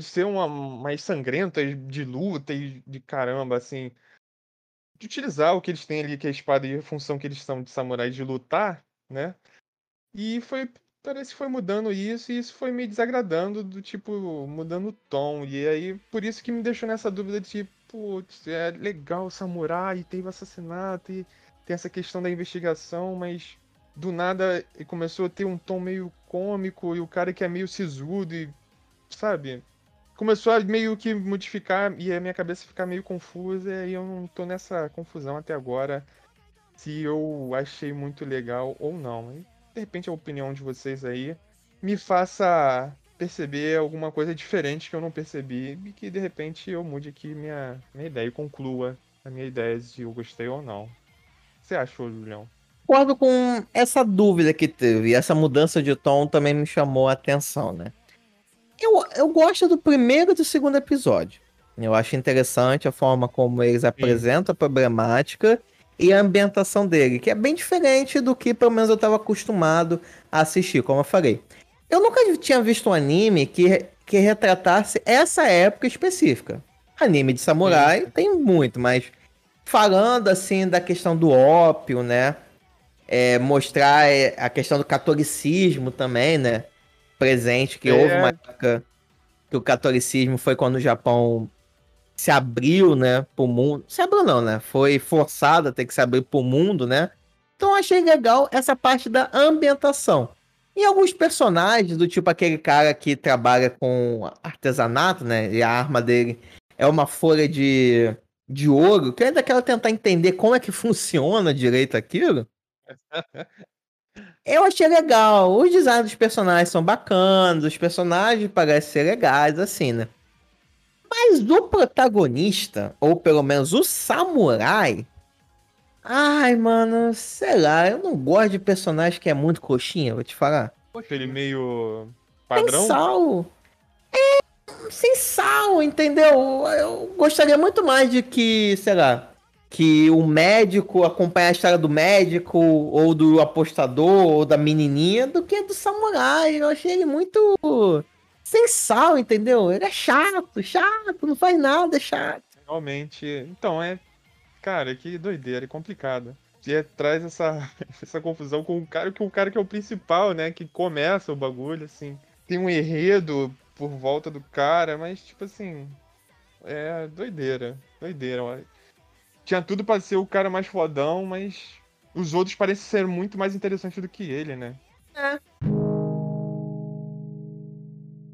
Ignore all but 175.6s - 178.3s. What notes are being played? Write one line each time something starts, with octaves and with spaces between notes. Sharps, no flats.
C3 D#3 G#3